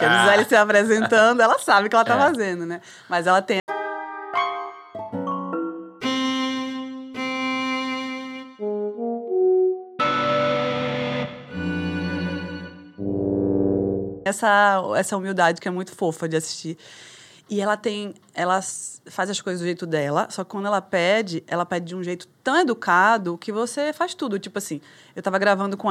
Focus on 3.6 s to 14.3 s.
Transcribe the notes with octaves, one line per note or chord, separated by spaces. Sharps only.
D#4 G4 G#4
F5 C6 C#6
E5 A5
F#3 B3 C#4
C6 C#6
E4 B4
C4
C4
G#3
A#3
F#4
C#2 B3 D4 E6
F2 F#3 D4 B4 C#5 F#6
A#1 G2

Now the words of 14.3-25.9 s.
essa, essa humildade que é muito fofa de assistir. E ela tem, ela faz as coisas do jeito dela, só que quando ela pede, ela pede de um jeito tão educado que você faz tudo. Tipo assim, eu tava gravando com